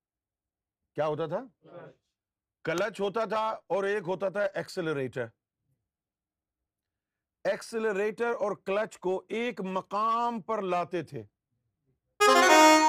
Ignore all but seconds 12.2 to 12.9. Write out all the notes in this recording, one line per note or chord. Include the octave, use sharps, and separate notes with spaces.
G#4
C4
F4
F#4
D#4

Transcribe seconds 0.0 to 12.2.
کیا ہوتا تھا؟ کلچ ہوتا تھا اور ایک ہوتا تھا ایکسلریٹر ایکسلریٹر اور کلچ کو ایک مقام پر لاتے تھے،